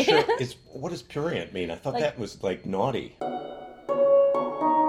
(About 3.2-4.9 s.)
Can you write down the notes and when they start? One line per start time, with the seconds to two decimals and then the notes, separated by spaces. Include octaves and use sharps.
3.21 F#5
3.89 C#5
4.34 C#6
4.61 D#4